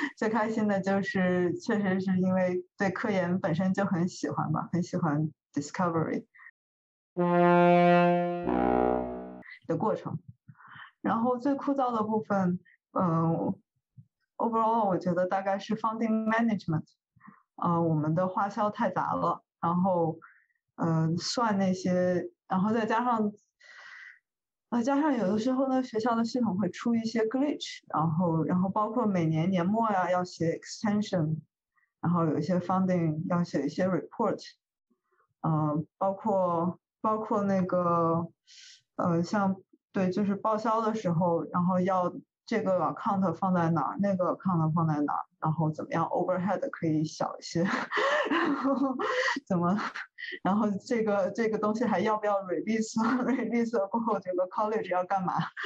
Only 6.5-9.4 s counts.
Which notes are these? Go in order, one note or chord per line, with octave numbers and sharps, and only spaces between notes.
F3
B1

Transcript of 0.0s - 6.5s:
最开心的就是，确实是因为对科研本身就很喜欢吧，很喜欢 discovery